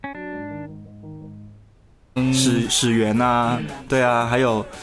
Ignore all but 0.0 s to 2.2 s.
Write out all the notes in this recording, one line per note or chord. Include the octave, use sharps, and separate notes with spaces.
C#4
F#3 D4
G#2
D#3
G#2
G#2
D#3
G#2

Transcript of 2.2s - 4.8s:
史史源啊，对啊，还有